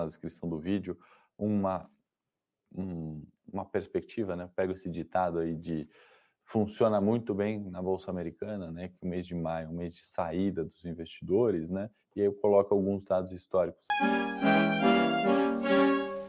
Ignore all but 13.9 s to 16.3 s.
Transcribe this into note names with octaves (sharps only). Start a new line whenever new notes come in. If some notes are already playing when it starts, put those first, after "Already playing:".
Already playing: G#5
G3 A#3 C#4
E3 G#3 C#4 G5
E3 G3 A#3 C#4 F5
G3 A#3 C#4
G3 C#4 C#5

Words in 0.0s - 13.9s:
descrição do vídeo uma, um, uma perspectiva, né? Pego esse ditado aí de funciona muito bem na Bolsa Americana, né? Que o mês de maio é um mês de saída dos investidores, né? E aí eu coloco alguns dados históricos